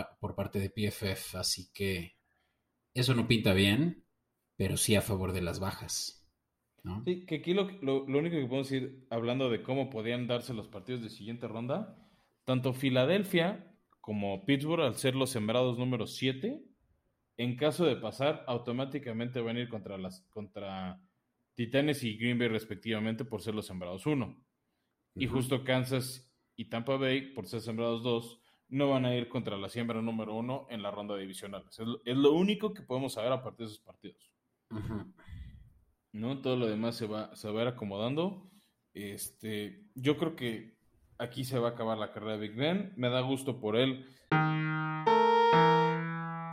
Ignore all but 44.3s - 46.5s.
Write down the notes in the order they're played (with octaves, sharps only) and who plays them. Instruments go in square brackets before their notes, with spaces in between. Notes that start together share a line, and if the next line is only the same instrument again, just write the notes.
[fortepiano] D#3
[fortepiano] A3 [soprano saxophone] A#4
[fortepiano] E3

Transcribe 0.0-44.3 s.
por parte de PFF. Así que eso no pinta bien, pero sí a favor de las bajas. Sí, que aquí lo, lo, único que podemos decir, hablando de cómo podían darse los partidos de siguiente ronda, tanto Filadelfia como Pittsburgh, al ser los sembrados número 7, en caso de pasar, automáticamente van a ir contra las contra Titanes y Green Bay respectivamente por ser los sembrados 1. Y justo Kansas y Tampa Bay, por ser sembrados 2, no van a ir contra la siembra número 1 en la ronda divisional. Es, lo único que podemos saber a partir de esos partidos. ¿No? Todo lo demás se va, se va a ir acomodando. Este, yo creo que aquí se va a acabar la carrera de Big Ben. Me da gusto por él